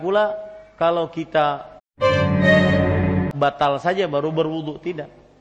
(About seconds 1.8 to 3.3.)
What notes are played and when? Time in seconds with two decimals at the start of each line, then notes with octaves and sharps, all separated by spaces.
2.02 G#1 F#2 D3 C5 D5
2.42 C#5 D#5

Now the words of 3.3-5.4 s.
batal saja baru berwudhu. Tidak.